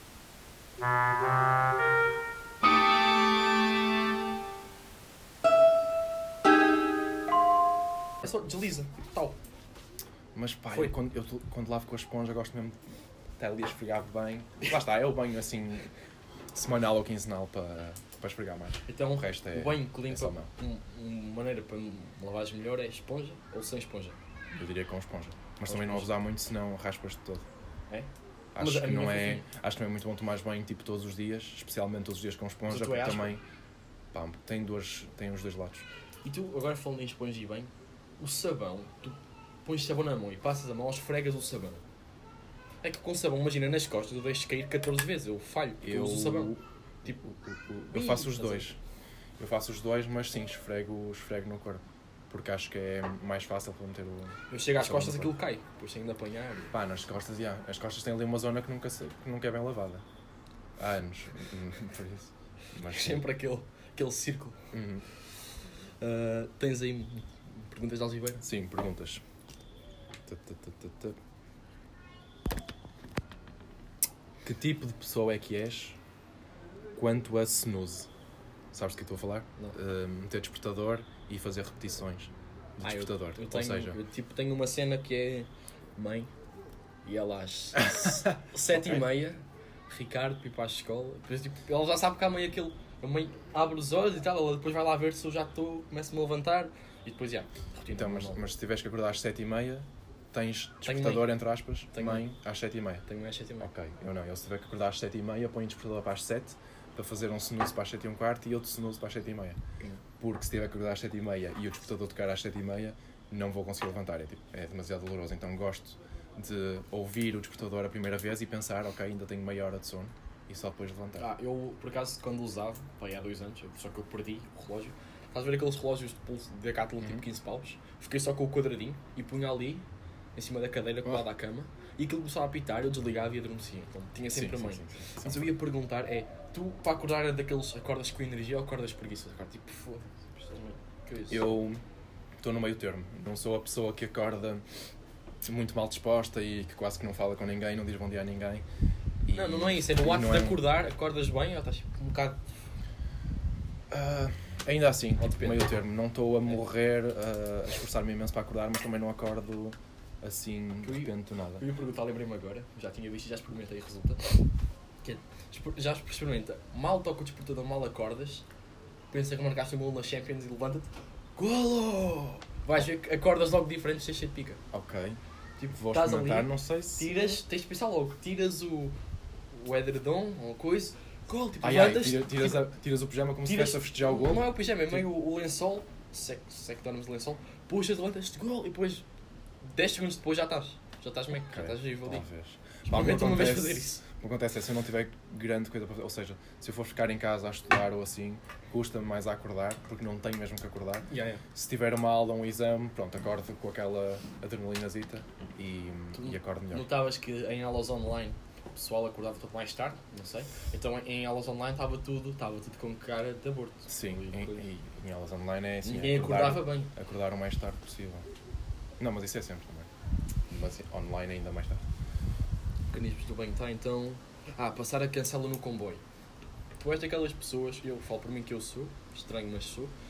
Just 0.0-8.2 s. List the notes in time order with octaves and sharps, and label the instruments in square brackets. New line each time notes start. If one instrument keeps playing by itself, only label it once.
[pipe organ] B2
C3
A#4
[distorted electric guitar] A3 [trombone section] G4 [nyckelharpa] A5 D6 [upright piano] D#6 C#7
[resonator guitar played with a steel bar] E5
[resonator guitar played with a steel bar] D#4 G4 G#4 [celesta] E6 G#6
[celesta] F5 C6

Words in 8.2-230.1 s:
é só desliza, tal. Mas pá, eu, quando, eu, quando lavo com a esponja gosto mesmo de estar ali a esfregar bem. Lá está, é o banho assim semanal ou quinzenal para, para esfregar mais. Então, O resto é- o banho que é limpa, um, uma maneira para me lavares melhor é esponja ou sem esponja. Eu diria com esponja. Mas Com também não esponja. abusar muito, senão raspas-te todo. É? Acho Mas que, não é, fofinha. acho que não é muito bom tomar banho tipo todos os dias, especialmente todos os dias com esponja, Mas é porque aspa? também pá, tem, duas, tem os dois lados. E tu, agora falando em esponja e banho, o sabão, tu pões sabão na mão e passas a mão, esfregas o sabão. É que com sabão, imagina, nas costas eu deixo cair 14 vezes, eu falho, eu uso o sabão. Tipo, eu faço os dois. Eu faço os dois, mas sim, esfrego, esfrego no corpo. Porque acho que é mais fácil para meter o. eu chego às costas aquilo cai, depois tenho de apanhar. e- Pá, nas costas, já. As costas têm ali uma zona que nunca, que nunca é bem lavada. Há anos. Por isso. Mas. Sempre aquele, aquele círculo. Uhum. Ah, tens aí perguntas de Algibeira? Sim, perguntas. Que tipo de pessoa é que és quanto a snooze? Sabes do que eu estou a falar? Não. Uh, meter despertador e fazer repetições de Ah, eu- despertador. Eu Ou tenho, seja, eu, tipo, tenho uma cena que é mãe e ela às sete e Ok. meia, Ricardo, para ir para a escola. Depois, tipo, ela já sabe que há mãe aquilo. A mãe abre os olhos e tal, ela depois vai lá ver se eu já estou, começo-me a levantar e depois já. rotina então, mas, mas se tiveres que acordar às 7h30, tens despertador, entre aspas, Tenho mãe, às 7h30. Tenho mais sete e meia. Ok, eu não. Eu se tiver que acordar às 7h30, ponho despertador para as 7 para fazer um snooze para as 7 e um quarto e outro snooze para as 7 e meia. Hum. Porque se tiver que acordar às 7 e meia e o despertador tocar às 7 e meia, não vou conseguir levantar. É, tipo, é demasiado doloroso. Então gosto de ouvir o despertador a primeira vez e pensar, ok, ainda tenho meia hora de sono e só depois levantar. Ah, eu, por acaso, quando usava, pá, aí há dois anos, só que eu perdi o relógio. Estás a ver aqueles relógios de pulso de Decathlon, tipo Uhum. 15 paus? Fiquei só com o quadradinho e punha ali, em cima da cadeira, colado à cama, e aquilo começava a apitar, eu desligava e adormecia. Então tinha sempre Sim, a mãe. sim, sim, sim. Mas eu ia perguntar é, tu para acordar é daqueles acordas com energia ou acordas preguiça? Acordas tipo, foda-se, que é isso? Eu estou no meio termo. Não sou a pessoa que acorda muito mal disposta e que quase que não fala com ninguém, não diz bom dia a ninguém. E- Não, não, é isso, é no ato de é- acordar, acordas bem ou estás tipo, um bocado... Ah, ainda assim, Ou depende. meio termo. Não estou a morrer, ah, a esforçar-me imenso para acordar, mas também não acordo assim de repente do nada. Eu ia perguntar, lembrei-me agora, já tinha visto e já experimentei e resulta. Que é, já experimenta, mal toca o despertador, mal acordas, pensa que marcaste um gol na Champions e levanta-te, golo! Vais ver que acordas logo diferente, cheio de pica. Ok. Tipo, Vou experimentar, ali, não sei se. tiras, tens de pensar logo, tiras o, o edredom ou coisa, gol, tipo, Ai, ai, levantas, tira- tiras, a- tiras o pijama como se tiras- estivesse a festejar o gol. Não é o pijama, é meio o, o lençol, se é se é que dormes de lençol, puxas, levantas-te gol e depois 10 segundos depois já estás. Já estás meio que já estás vivo ali. Talvez. Experimenta uma vez fazer isso. O que acontece é se eu não tiver grande coisa para fazer, ou seja, se eu for ficar em casa a estudar ou assim, custa-me mais a acordar, porque não tenho mesmo que acordar. Yeah, yeah. Se tiver uma aula ou um exame, pronto, acordo com aquela adrenalinazita e, Tu e acordo melhor. Notavas que em aulas online o pessoal acordava tudo mais tarde, não sei. Então em aulas online estava tudo, estava tudo com cara de aborto. Sim, em, em, em aulas online é assim, Ninguém acordar, acordava bem. acordar o mais tarde possível. Não, mas isso é sempre também. Mas online ainda mais tarde. Mecanismos do bem, tá? Então. Ah, passar a cancela no comboio. Tu és daquelas pessoas, eu falo por mim que eu sou, estranho, mas sou,